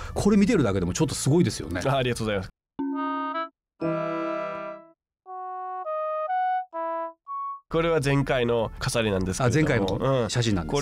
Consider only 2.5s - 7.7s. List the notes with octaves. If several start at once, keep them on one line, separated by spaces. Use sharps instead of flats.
C#4
D#4
E4
E3 G3 E4 D#5 E5
F#4
D#5
F#5
E4
C#6